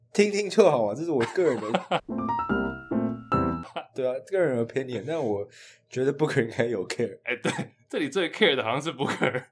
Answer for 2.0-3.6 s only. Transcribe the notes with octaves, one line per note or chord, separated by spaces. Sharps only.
A#2 A3 C4
D6
A#5
E6
C2 C3 G3 A#3 F6
A#2 A3 C4
E2 E3 G3 C4 E6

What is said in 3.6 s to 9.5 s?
对啊，个人的 opinion。但我 觉得 Booker 应该有 care。哎，对，这里最 care 的好像是 Booker。